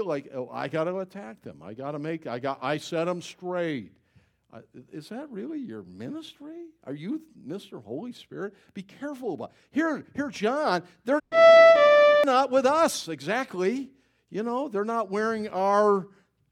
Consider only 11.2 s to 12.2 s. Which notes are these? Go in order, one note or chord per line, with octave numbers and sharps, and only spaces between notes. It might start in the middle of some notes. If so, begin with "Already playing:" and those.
E5
D5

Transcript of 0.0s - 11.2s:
like, oh, I got to attack them. I got to make, I got, I set them straight. Uh, is that really your ministry? Are you Mr. Holy Spirit? Be careful about. Here, here, John. They're